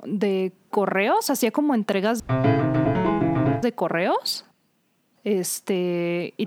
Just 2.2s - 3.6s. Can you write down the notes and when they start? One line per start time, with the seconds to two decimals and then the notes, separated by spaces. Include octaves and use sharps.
2.29 C3
2.44 A2 C#3
2.59 C3 D#3
2.74 C3 D#3
2.85 A2 C#3
2.95 F#3 A3
3.04 E3 G#3
3.21 C#3 E3
3.35 C3 D#3
3.45 A2 C#3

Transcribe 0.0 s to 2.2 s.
de correos, hacía como entregas